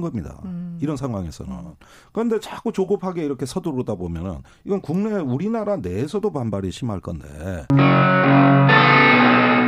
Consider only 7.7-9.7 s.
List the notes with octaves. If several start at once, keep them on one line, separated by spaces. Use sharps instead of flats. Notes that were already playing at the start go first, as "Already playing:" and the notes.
Already playing: C#3
F#3
C#3
B3 A4
B2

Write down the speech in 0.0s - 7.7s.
겁니다. 음. 이런 상황에서는. 그런데 자꾸 조급하게 이렇게 서두르다 보면은 이건 국내 우리나라 내에서도 반발이 심할 건데